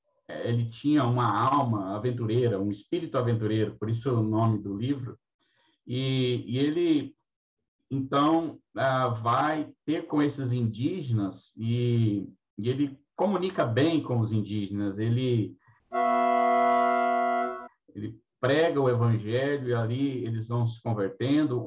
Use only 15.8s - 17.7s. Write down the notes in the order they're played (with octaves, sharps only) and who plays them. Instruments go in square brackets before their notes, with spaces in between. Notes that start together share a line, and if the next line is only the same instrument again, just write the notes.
[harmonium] B3 F#4 E5 F5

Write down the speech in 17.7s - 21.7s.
ele prega o evangelho e ali eles vão se convertendo.